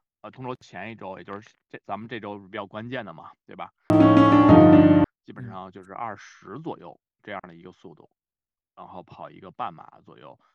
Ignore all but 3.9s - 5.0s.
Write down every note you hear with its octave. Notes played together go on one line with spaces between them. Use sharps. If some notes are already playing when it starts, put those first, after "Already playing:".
Already playing: A2 F3 D#4 E4
C#4
C#4
D4
G2 D3 F3 D#4
D4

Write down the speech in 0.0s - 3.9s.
呃，通州前一周，也就是这咱们这周是比较关键的嘛，对吧？